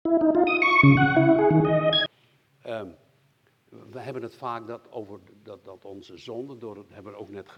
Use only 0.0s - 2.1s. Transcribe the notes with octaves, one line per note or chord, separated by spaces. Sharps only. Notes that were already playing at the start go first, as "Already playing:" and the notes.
E4
D#4
F4
D#6
C#6
C#3
F#5
E4
G#4
D#3
D#5
G#6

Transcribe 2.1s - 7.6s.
Um, we hebben het vaak dat over dat, dat onze zonde, door hebben we ook net,